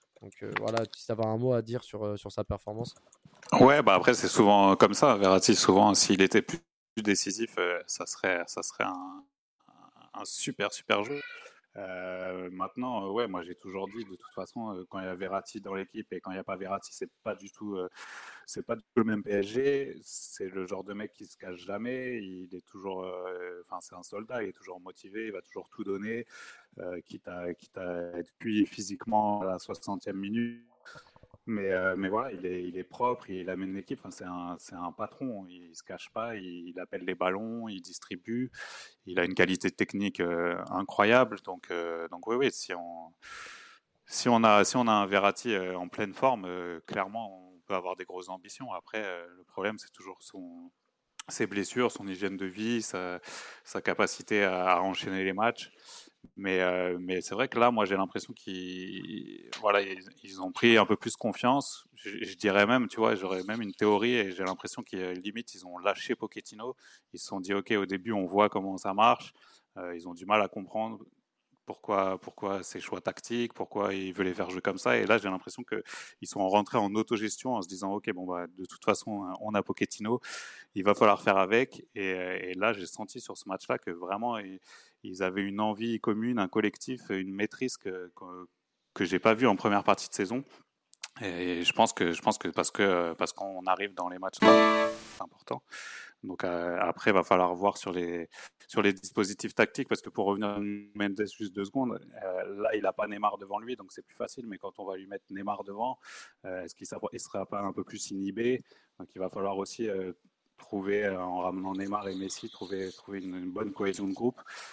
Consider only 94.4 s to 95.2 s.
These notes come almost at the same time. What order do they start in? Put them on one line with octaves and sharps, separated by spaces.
A3 E4 D5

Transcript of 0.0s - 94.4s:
Donc voilà, si tu avais un mot à dire sur, sur sa performance. Ouais, bah après c'est souvent comme ça. Verratti, souvent, s'il était plus décisif, euh, ça serait, ça serait un, super, super jeu. Euh, maintenant, euh, ouais, moi j'ai toujours dit de toute façon, quand il y a Verratti dans l'équipe et quand il n'y a pas Verratti, c'est pas du tout, c'est pas du le même PSG. C'est le genre de mec qui se cache jamais. Il est toujours, enfin c'est un soldat, il est toujours motivé, il va toujours tout donner, quitte à, quitte être physiquement à la 60e minute. Mais, euh, mais voilà, il est, propre, il amène l'équipe. Enfin, c'est un, patron. Il se cache pas, il, appelle les ballons, il distribue. Il a une qualité technique euh, incroyable. Donc, euh, donc oui, oui, si on, a, un Verratti en pleine forme, clairement, on peut avoir des grosses ambitions. Après, le problème, c'est toujours ses blessures, son hygiène de vie, sa, sa capacité à enchaîner les matchs. Mais, euh, mais c'est vrai que là, moi, j'ai l'impression qu'ils ont pris un peu plus confiance. Je, dirais même, tu vois, j'aurais même une théorie et j'ai l'impression qu'ils limite, ils ont lâché Pochettino. Ils se sont dit, OK, au début, on voit comment ça marche. Euh, ils ont du mal à comprendre pourquoi, pourquoi ces choix tactiques, pourquoi ils veulent les faire jouer comme ça. Et là, j'ai l'impression qu'ils sont rentrés en autogestion en se disant, OK, bon, bah, de toute façon, on a Pochettino, il va falloir faire avec. Et, là, j'ai senti sur ce match-là que vraiment, ils, avaient une envie commune, un collectif, une maîtrise que, que, j'ai pas vu en première partie de saison. Et je pense que je pense que parce que parce qu'on arrive dans les matchs